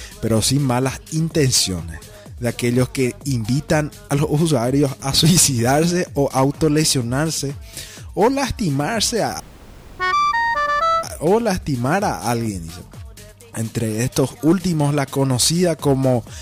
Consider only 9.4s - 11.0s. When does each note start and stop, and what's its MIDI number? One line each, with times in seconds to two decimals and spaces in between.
10.01 10.09 66
10.13 10.30 86
10.33 10.53 82
10.56 10.68 74
10.68 10.77 74
10.82 10.98 76